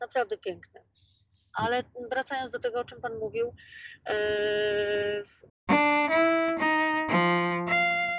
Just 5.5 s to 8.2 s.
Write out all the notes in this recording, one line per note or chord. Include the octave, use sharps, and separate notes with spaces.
D4
E4
D#4
F3
F5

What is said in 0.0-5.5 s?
naprawdę piękny. Ale wracając do tego, o czym Pan mówił,